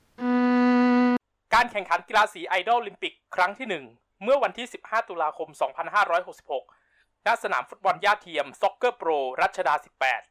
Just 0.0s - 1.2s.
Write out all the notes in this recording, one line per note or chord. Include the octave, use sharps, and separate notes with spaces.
B3